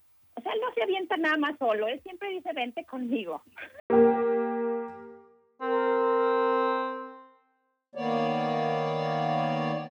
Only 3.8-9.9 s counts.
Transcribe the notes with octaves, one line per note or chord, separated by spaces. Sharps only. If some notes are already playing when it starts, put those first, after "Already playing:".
A#3 G4
C4 A#4
D#3 A#3 B3 C#5 D5